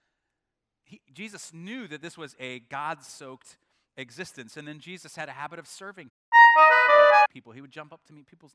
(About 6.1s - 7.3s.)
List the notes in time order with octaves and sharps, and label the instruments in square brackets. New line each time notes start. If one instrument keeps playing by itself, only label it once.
[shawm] A#5
D#5
B4
D5
G#5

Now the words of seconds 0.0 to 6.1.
he, Jesus knew that this was a God soaked existence. And then Jesus had a habit of serving